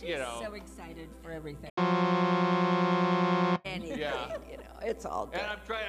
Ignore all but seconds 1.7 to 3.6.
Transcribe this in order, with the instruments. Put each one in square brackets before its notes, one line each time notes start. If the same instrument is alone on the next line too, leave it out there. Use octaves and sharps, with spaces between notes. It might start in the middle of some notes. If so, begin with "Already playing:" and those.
[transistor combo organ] F3 F#3